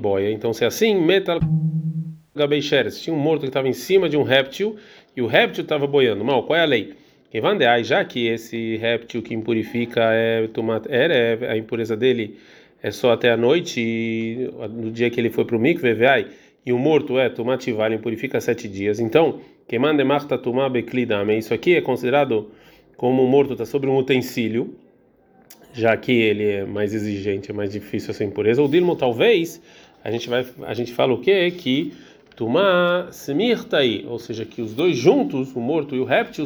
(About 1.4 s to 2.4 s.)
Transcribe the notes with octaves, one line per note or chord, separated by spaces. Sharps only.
D#3 E3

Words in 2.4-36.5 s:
gabei tinha um morto que estava em cima de um réptil e o réptil estava boiando. Mal, qual é a lei? Vai já que esse réptil que impurifica é tomate, é, a impureza dele é só até a noite, e, no dia que ele foi para o mikve, e o morto é tomate vale, impurifica sete dias. Então, quem manda marta tomar beclidame, isso aqui é considerado como o morto está sobre um utensílio já que ele é mais exigente, é mais difícil essa impureza. O dilmo talvez a gente vai a gente fala o quê? Que Tumá semirtai, ou seja, que os dois juntos, o morto e o réptil,